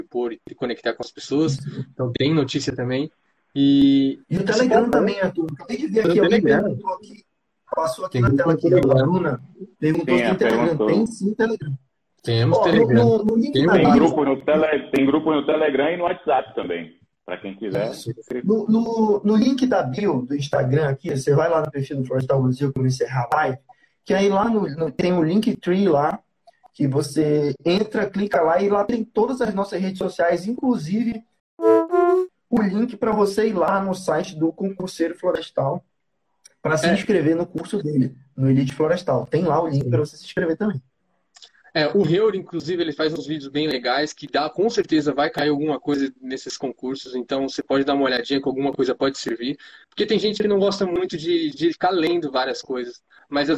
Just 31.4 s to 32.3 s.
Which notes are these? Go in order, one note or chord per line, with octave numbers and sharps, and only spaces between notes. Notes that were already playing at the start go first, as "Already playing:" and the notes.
E4 A4
F4 F#4
F#4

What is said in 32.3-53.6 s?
o link para você ir lá no site do concurseiro florestal para se é. inscrever no curso dele, no Elite Florestal. Tem lá o link para você se inscrever também. É, o Reur, inclusive, ele faz uns vídeos bem legais que dá, com certeza vai cair alguma coisa nesses concursos, então você pode dar uma olhadinha que alguma coisa pode servir. Porque tem gente que não gosta muito de, de ficar lendo várias coisas, mas às